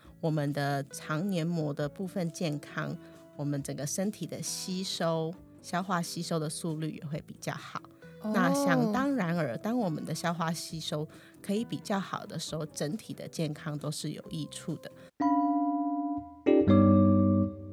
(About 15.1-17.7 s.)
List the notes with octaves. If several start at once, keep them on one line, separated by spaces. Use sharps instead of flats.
C#4 D4 F5 B5
C#4 D#4 F4 G4 A4 D5
G2 G3 B3 D#4 C#5 D6